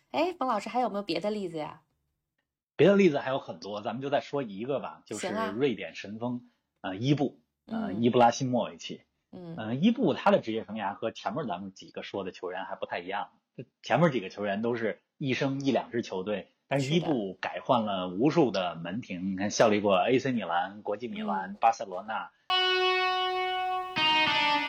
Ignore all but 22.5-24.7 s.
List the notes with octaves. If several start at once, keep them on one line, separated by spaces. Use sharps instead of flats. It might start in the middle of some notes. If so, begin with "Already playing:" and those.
Already playing: F#4
D#4
D4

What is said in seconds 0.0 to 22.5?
哎，冯老师还有没有别的例子呀？别的例子还有很多，咱们就再说一个吧，就是瑞典神锋，呃，伊布，呃，伊布拉辛莫维奇，嗯，伊布他的职业生涯和前面咱们几个说的球员还不太一样，前面几个球员都是一生一两支球队，但是伊布改换了无数的门庭。你看，效力过 AC 米兰、国际米兰、巴塞罗那、